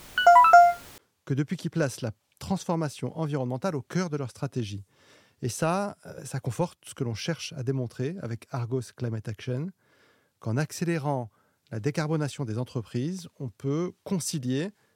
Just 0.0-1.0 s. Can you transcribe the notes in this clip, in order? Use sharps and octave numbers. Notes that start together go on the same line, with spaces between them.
F#6
F5
B5
E6
F5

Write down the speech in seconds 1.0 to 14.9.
que depuis qu'il place la transformation environnementale au cœur de leur stratégie. Et ça, euh, ça conforte ce que l'on cherche à démontrer avec Argos Climate Action, qu'en accélérant la décarbonation des entreprises, on peut concilier